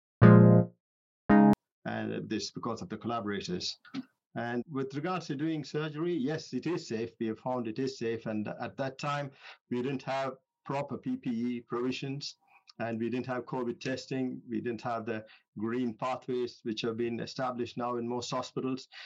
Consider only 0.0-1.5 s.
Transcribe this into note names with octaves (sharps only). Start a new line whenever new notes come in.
A#2 F3 G#3
C#3 G#3 D#4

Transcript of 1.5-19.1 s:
and this because of the collaborators. And with regards to doing surgery, yes, it is safe. We have found it is safe. And at that time, we didn't have proper PPE provisions and we didn't have COVID testing. We didn't have the green pathways, which have been established now in most hospitals.